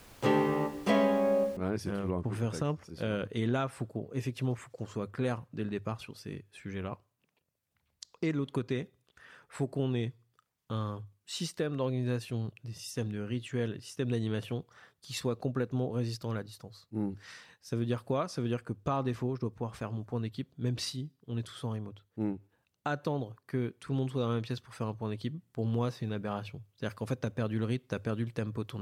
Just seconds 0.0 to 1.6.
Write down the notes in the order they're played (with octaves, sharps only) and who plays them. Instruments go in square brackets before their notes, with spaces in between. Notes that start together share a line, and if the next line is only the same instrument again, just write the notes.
[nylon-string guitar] D2 D3 D#3 D4 G4
G3 G#3 C#4 B4 C#5 E5